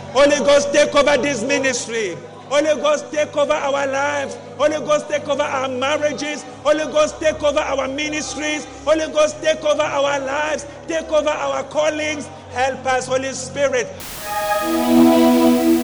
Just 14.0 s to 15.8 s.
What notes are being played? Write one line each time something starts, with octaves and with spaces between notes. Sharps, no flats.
D#5 G#5
B3 E4